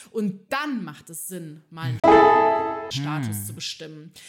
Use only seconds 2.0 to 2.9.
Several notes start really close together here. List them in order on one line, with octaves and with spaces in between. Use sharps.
E4 G#4 A4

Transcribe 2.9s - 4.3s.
Status zu bestimmen,